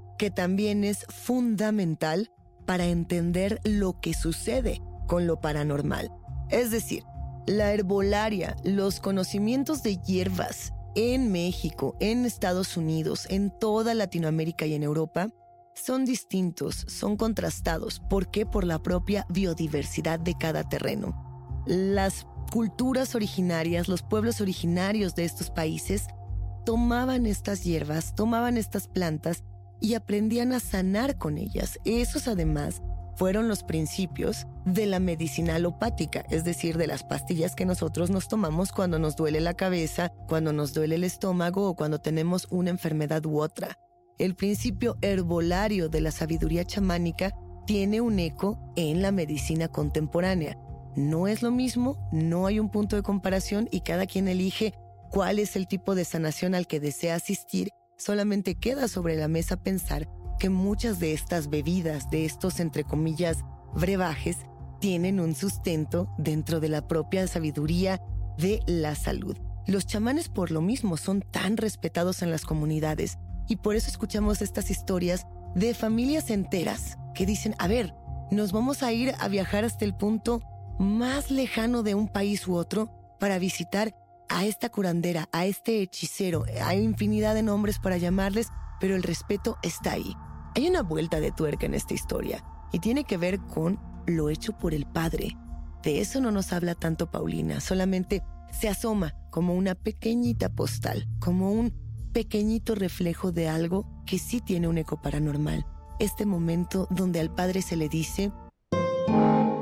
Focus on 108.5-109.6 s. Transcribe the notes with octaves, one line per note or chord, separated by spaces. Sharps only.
C5
D#3 G#3 A3 C4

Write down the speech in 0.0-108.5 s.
Que también es fundamental para entender lo que sucede con lo paranormal. Es decir, la herbolaria, los conocimientos de hierbas en México, en Estados Unidos, en toda Latinoamérica y en Europa, son distintos, son contrastados. ¿Por qué? Por la propia biodiversidad de cada terreno. Las culturas originarias, los pueblos originarios de estos países, tomaban estas hierbas, tomaban estas plantas y aprendían a sanar con ellas. Esos además fueron los principios de la medicina alopática, es decir, de las pastillas que nosotros nos tomamos cuando nos duele la cabeza, cuando nos duele el estómago o cuando tenemos una enfermedad u otra. El principio herbolario de la sabiduría chamánica tiene un eco en la medicina contemporánea. No es lo mismo, no hay un punto de comparación y cada quien elige cuál es el tipo de sanación al que desea asistir Solamente queda sobre la mesa pensar que muchas de estas bebidas, de estos entre comillas brebajes, tienen un sustento dentro de la propia sabiduría de la salud. Los chamanes por lo mismo son tan respetados en las comunidades y por eso escuchamos estas historias de familias enteras que dicen, a ver, nos vamos a ir a viajar hasta el punto más lejano de un país u otro para visitar a esta curandera, a este hechicero. Hay infinidad de nombres para llamarles, pero el respeto está ahí. Hay una vuelta de tuerca en esta historia y tiene que ver con lo hecho por el padre. De eso no nos habla tanto Paulina, solamente se asoma como una pequeñita postal, como un pequeñito reflejo de algo que sí tiene un eco paranormal. Este momento donde al padre se le dice,